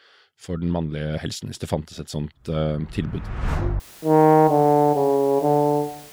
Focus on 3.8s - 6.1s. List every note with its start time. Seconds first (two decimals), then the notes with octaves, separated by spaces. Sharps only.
4.05 D#3
4.50 D3
4.96 C#3
5.42 D3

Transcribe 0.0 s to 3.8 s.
for den mannlige helsen, hvis det fantes et sånt uh, tilbud.